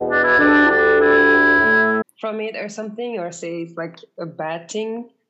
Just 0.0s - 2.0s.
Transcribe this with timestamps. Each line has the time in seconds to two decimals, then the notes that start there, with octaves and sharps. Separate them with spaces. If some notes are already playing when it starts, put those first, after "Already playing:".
Already playing: E2 B2
0.09 D4
0.24 E4
0.38 D2 D3 G3 D4
0.64 E4
0.69 D4
0.99 E4
1.59 A2 A3